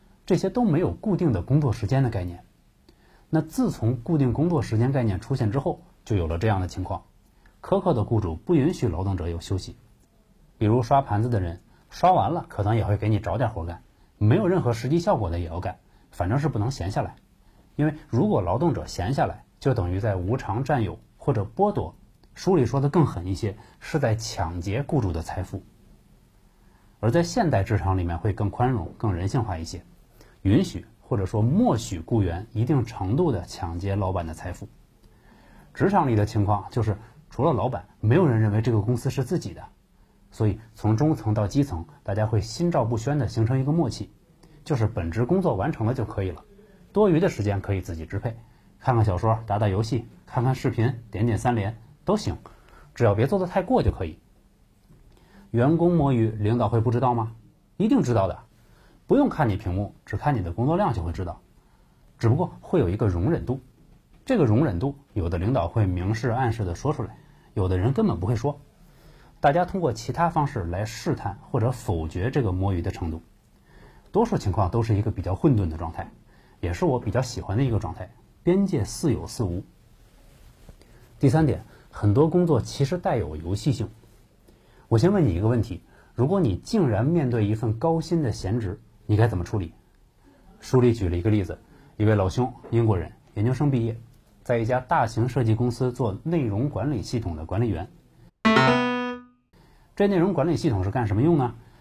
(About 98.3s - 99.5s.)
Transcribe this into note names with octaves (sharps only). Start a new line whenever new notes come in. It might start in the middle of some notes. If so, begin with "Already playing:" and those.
A3
C3
B3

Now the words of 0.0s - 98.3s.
这些都没有固定的工作时间的概念。那自从固定工作时间概念出现之后，就有了这样的情况：苛刻的雇主不允许劳动者有休息。比如刷盘子的人，刷完了可能也会给你找点活干，没有任何实际效果的也要干，反正是不能闲下来。因为如果劳动者闲下来，就等于在无偿占有或者剥夺，书里说的更狠一些，是在抢劫雇主的财富。而在现代职场里面会更宽容、更人性化一些，允许或者说默许雇员一定程度的抢劫老板的财富。职场里的情况就是，除了老板，没有人认为这个公司是自己的，所以从中层到基层，大家会心照不宣的形成一个默契，就是本职工作完成了就可以了，多余的时间可以自己支配。看看小说，打打游戏，看看视频，点点三连都行，只要别做的太过就可以。员工摸鱼，领导会不知道吗？一定知道的，不用看你屏幕，只看你的工作量就会知道。只不过会有一个容忍度，这个容忍度，有的领导会明示暗示的说出来，有的人根本不会说。大家通过其他方式来试探或者否决这个摸鱼的程度，多数情况都是一个比较混沌的状态，也是我比较喜欢的一个状态，边界似有似无。第三点，很多工作其实带有游戏性。我先问你一个问题：如果你竟然面对一份高薪的闲职，你该怎么处理？书里举了一个例子，一位老兄，英国人，研究生毕业，在一家大型设计公司做内容管理系统的管理员。